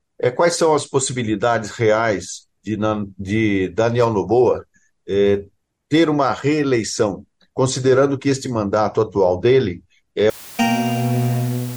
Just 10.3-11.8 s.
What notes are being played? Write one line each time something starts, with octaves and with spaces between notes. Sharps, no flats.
B2 A#3 G5 A#5